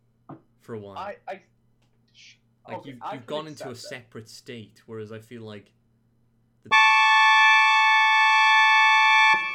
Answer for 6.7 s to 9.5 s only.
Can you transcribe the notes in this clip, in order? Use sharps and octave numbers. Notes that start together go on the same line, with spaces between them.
A5 C#6 D6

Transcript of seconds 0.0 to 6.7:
for a while. I, I, like okay, you've, I you've gone into a that. separate state, whereas I feel like the